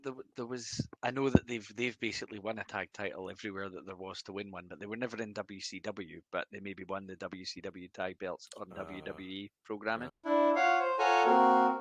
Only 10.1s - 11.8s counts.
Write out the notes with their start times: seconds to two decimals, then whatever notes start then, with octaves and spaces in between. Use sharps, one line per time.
10.25 D4 E4
10.56 F4 C#5 F5 F#5
10.80 C5
10.99 F4 A4 C#5 F#5 G#5 A#5
11.26 A#3 C4 F#4 A#4